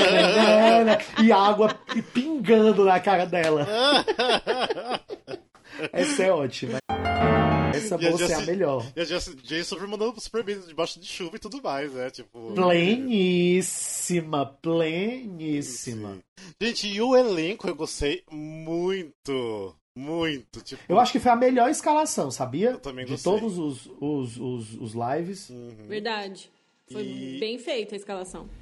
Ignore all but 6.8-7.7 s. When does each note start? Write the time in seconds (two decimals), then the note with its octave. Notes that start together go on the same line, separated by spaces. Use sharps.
6.89 F1 G5
7.05 F5
7.16 F5
7.20 D#2 D#3 F#3 A3 E5
7.36 G5
7.51 G#5